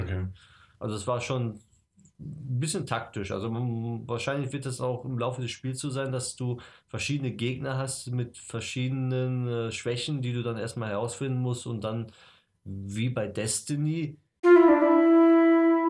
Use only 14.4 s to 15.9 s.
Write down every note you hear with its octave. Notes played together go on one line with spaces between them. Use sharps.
F4
E4
D4
E4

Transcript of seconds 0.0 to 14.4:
Okay. Also es war schon bisschen taktisch. Also man, wahrscheinlich wird es auch im Laufe des Spiels so sein, dass du verschiedene Gegner hast mit verschiedenen äh, Schwächen, die du dann erstmal herausfinden musst und dann wie bei Destiny